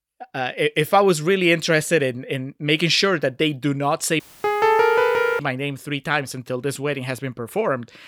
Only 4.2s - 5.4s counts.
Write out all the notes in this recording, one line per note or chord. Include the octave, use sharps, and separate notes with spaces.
G#4
A4
A#4
B4
A#4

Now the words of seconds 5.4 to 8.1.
my name three times until this wedding has been performed,